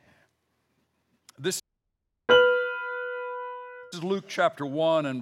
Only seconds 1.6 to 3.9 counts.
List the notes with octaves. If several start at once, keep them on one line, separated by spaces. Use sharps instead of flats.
B4 F6 F#7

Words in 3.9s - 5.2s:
is Luke chapter 1 and